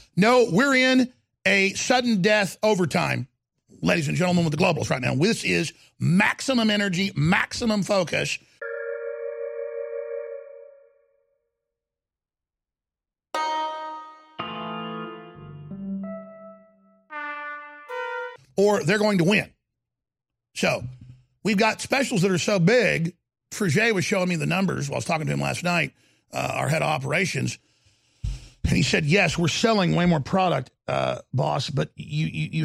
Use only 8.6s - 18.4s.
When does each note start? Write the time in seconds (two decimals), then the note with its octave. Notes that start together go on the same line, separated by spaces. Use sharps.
8.62 A#4 C#5 D5
13.34 D#4
14.39 E3 A3 F4 D#6
15.35 G1
15.71 G3
16.04 E5
17.12 D4
17.89 A#4 B4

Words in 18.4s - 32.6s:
or they're going to win. So we've got specials that are so big. Frege was showing me the numbers while I was talking to him last night, uh, our head of operations. And he said, yes, we're selling way more product, uh, boss, but you, you, you